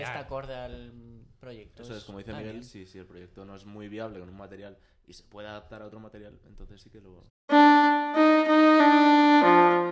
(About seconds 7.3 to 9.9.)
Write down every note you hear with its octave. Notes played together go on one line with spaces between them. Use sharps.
D4
D#4
D#4
D4
F3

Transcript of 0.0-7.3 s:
está acorde al proyecto. Eso es, como dice Miguel, si, si el proyecto no es muy viable con un material y se puede adaptar a otro material, entonces sí que lo...